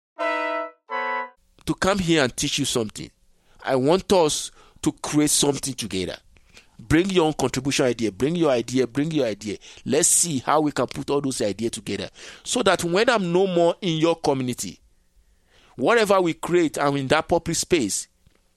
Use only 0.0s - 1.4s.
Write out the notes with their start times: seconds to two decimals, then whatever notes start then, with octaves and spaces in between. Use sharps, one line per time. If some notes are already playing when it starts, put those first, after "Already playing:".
0.18 D#4 E4 B4 E5
0.89 B3 A4 C5 C#5 B5